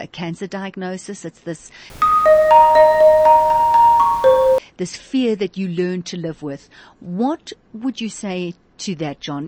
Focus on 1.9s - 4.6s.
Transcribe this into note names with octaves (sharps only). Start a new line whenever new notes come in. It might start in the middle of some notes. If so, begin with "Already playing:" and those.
D#6
D#5
A#5
D#5
D#5
A#5
A#5
A#5
C#6
C5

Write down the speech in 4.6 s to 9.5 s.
this fear that you learn to live with. What would you say to that, John?